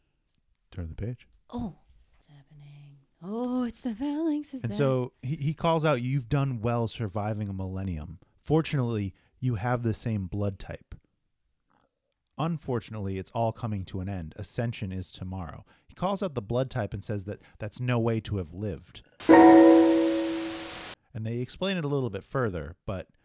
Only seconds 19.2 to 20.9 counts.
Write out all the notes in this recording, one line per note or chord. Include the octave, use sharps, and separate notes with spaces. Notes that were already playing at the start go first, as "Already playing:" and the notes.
E4 B4 C#5 F#5 A#5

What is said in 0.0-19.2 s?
Turn the page. Oh, what's happening? Oh, it's the phalanx. Is And back. so he, he calls out, You've done well surviving a millennium. Fortunately, you have the same blood type. Unfortunately, it's all coming to an end. Ascension is tomorrow. He calls out the blood type and says that that's no way to have lived.